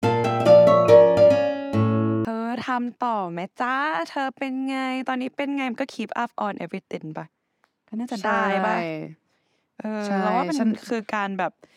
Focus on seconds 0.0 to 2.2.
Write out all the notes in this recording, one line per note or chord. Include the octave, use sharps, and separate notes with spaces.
A#2 F5 A5
E5 G5
E5
F3 D5 F5
C#5 E5
C#4 A#4 D5
D5 F5
C#4
A2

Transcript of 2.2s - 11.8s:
เธอทำต่อไหมจ้าเธอเป็นไง ตอนนี้เป็นไงมันก็ keep up on everything ปะ ก็น่าจะได้ปะใช่เออใช่เราว่ามันฉันคือการแบบ